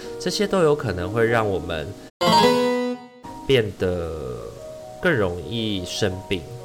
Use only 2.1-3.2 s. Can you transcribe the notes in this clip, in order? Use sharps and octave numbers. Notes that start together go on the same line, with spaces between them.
F3
A3
D#4
G#3
B3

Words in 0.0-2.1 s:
这些都有可能会让我们